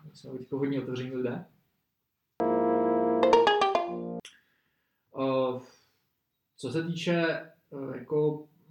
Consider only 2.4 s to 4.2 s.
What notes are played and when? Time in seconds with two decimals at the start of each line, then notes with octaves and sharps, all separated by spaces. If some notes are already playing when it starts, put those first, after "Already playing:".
Already playing: G#2 F3 A#3 E4
3.23 C5
3.33 A#4
3.47 G#4
3.61 G4
3.75 F4
3.89 A#1 A#2 F3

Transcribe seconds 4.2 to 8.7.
Uh, co se týče uh, jako